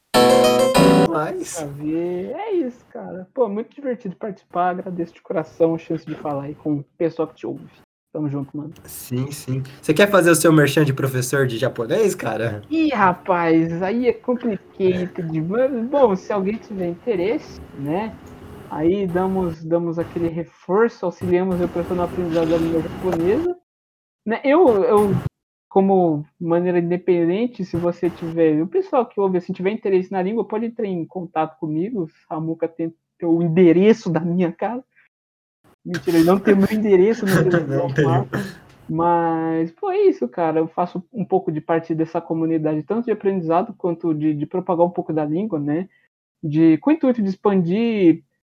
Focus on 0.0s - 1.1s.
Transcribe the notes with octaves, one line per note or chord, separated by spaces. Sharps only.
B2 A3 E4 A4
C5
D#5
C5
A1 G2 F#3 B3 B4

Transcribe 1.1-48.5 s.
mais. É isso, cara. Pô, muito divertido participar. Agradeço de coração a chance de falar aí com o pessoal que te ouve. Tamo junto, mano. Sim, sim. Você quer fazer o seu merchan de professor de japonês, cara? Ih, rapaz, aí é complicado. Bom, se alguém tiver interesse, né? Aí damos, damos aquele reforço, auxiliamos o professor no aprendizado da língua japonesa. Né? Eu, eu, como maneira independente, se você tiver, o pessoal que ouve, se tiver interesse na língua, pode entrar em contato comigo. Samuca tem o endereço da minha casa. Mentira, ele não tem meu endereço no Não tenho. Mas foi isso, cara. Eu faço um pouco de parte dessa comunidade, tanto de aprendizado quanto de, de propagar um pouco da língua, né? De, com o intuito de expandir.